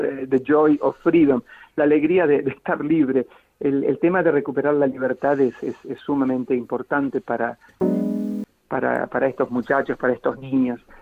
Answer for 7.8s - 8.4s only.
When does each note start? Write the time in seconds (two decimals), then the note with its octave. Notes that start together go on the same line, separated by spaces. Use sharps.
7.81 F#3 G#3 B3 D4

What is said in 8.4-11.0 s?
para, para, estos muchachos, para estos niños.